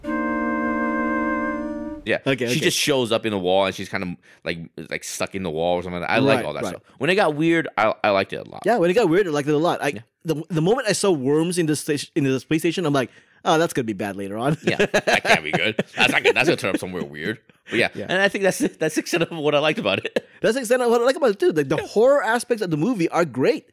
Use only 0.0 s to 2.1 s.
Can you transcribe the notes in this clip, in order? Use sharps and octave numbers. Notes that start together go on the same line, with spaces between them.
A#3 D4 D#4 C5